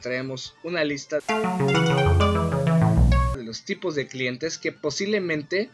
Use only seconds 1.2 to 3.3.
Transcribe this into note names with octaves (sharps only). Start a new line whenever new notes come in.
A3 F5
F#3
C#3
F5
E3 F#5
C#3 F#5
G5
F2
G#3 D5
E3
C#3
E3
A2
B1
C#5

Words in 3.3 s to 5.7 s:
de los tipos de clientes que posiblemente